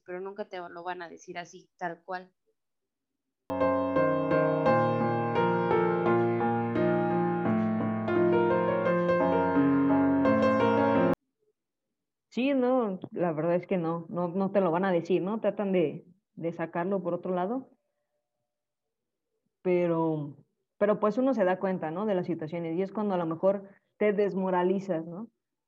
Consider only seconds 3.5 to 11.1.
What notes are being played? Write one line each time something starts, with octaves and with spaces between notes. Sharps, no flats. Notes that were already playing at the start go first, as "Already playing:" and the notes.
Already playing: F#2 C5
F#2 C5
D#3 C5
D#3 C5
A#2 C5
A#2
F3 A#4
F3 A4
A#2 F4
A#2
F3 D#4
F3
A2
A2
F4
F3 D#4
A#4
F3 C5
C#5
F3 C5
C5
F#2
A#4
C#3
F#2
A2 C5
C5
A2 A#4
C#4
F3 C4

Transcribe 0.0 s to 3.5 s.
pero nunca te lo van a decir así, tal cual.